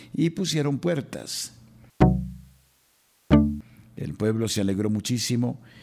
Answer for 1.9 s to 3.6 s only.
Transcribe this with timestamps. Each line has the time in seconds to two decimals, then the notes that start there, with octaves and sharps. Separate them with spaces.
2.01 C2 C3 D#3 F#3
3.31 D#2 D3 A3 D4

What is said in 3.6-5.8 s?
El pueblo se alegró muchísimo